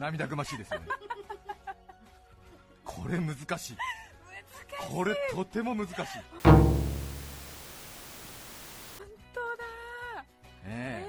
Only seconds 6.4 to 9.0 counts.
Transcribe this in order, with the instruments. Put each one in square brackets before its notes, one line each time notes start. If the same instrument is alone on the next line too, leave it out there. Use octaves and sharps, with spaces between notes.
[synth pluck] C#2 A2 D#3